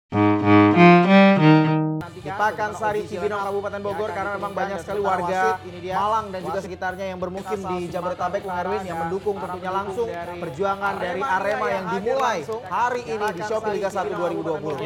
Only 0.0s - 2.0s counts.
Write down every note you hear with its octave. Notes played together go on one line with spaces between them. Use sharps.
G#2
G#2
F3
G3
D#3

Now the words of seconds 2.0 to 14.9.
Di Pakansari Cibinong Kabupaten Bogor karena memang banyak sekali warga Malang dan juga sekitarnya yang bermukim di Jabodetabek Bung Erwin yang mendukung tentunya langsung perjuangan dari Arema yang dimulai hari ini di Shopee Liga 1 2020.